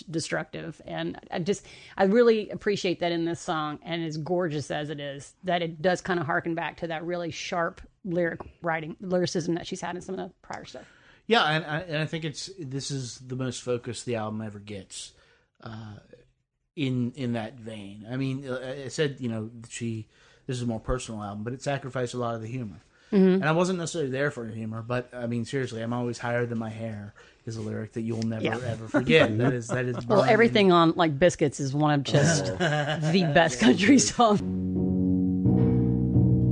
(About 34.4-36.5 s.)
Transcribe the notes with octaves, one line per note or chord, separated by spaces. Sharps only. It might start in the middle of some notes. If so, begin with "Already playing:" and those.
Already playing: F#2 C#3 F#3
F#2 C#3 F#3
C2 B2 F#3 B3 D#4
C2 B2 F#3 B3 D#4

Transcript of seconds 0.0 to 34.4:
destructive. And I just, I really appreciate that in this song, and as gorgeous as it is, that it does kind of harken back to that really sharp lyric writing, lyricism that she's had in some of the prior stuff. Yeah, and I, and I think it's this is the most focused the album ever gets, uh, in in that vein. I mean, uh, I said you know she this is a more personal album, but it sacrificed a lot of the humor. Mm-hmm. And I wasn't necessarily there for the humor, but I mean, seriously, I'm always higher than my hair is a lyric that you'll never Yeah. ever forget. that is that is Well, everything on like biscuits is one of just the best country song